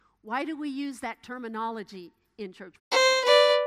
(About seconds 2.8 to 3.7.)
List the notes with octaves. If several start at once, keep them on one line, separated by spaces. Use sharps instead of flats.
C5
B4 D5